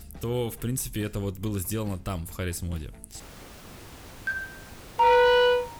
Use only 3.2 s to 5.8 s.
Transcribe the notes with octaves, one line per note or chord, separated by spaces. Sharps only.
G6
B4 A#5